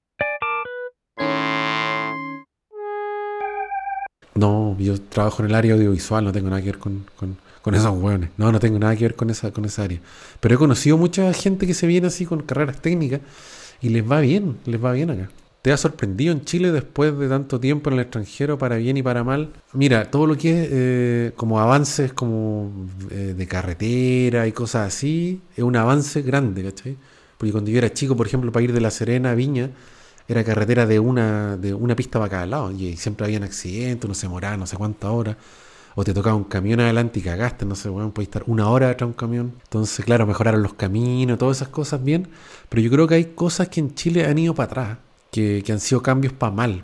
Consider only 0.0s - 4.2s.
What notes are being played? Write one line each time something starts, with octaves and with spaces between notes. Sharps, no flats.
D5 G#5
A#4 A5 D6
B4
A2 D#3 C#4 C6 G#6
G#4
G5